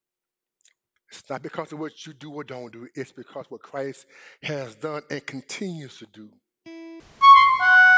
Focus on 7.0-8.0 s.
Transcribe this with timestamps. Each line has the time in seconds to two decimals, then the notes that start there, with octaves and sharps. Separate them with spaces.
7.22 C#6
7.35 C6
7.61 F#5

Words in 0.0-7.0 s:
It's not because of what you do or don't do, it's because what Christ has done and continues to do